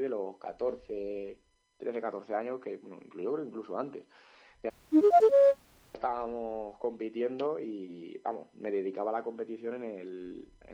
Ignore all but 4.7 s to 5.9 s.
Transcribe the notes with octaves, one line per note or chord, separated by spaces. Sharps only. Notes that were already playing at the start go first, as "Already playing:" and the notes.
D#4
G#4
F5
A4
C#5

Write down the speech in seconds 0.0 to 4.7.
de los 14, 13, 14 años, que bueno, incluso, incluso antes. Ya